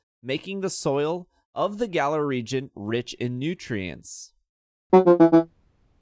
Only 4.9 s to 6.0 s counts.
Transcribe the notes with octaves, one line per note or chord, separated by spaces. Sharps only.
F#3
F3
E3
E3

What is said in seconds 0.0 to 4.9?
making the soil of the Galar region rich in nutrients.